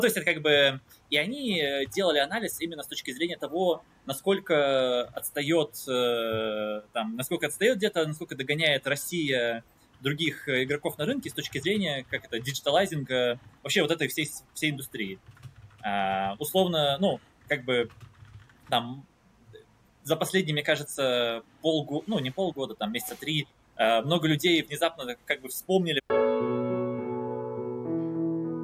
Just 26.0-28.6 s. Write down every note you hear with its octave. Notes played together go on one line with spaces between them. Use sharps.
B3 A4 C#5
B2
F#3
B2
B3
B2
E3
E3
B3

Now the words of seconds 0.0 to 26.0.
то есть это как бы... И они делали анализ именно с точки зрения того, насколько отстает, э, там, насколько отстает где-то, насколько догоняет Россия других игроков на рынке с точки зрения, как это, digitalizing а, вообще вот этой всей, всей индустрии. А, условно, ну, как бы там за последние, мне кажется, полгода, ну, не полгода, там, месяца три, а, много людей внезапно как бы вспомнили